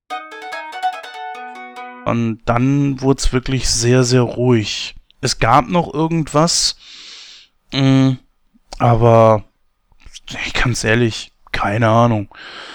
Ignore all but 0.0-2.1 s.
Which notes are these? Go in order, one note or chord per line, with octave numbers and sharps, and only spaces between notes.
D#4 D#5 F#5
A4 G#5
F#5
D#4 E5 G#5
F#4 F#5 A5
F#5 A5
D#4 E5 G#5
F#5 A5
A4
B3
F#4
B3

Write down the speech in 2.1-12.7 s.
Und dann wurde es wirklich sehr, sehr ruhig. Es gab noch irgendwas, mm, aber ganz ehrlich, keine Ahnung.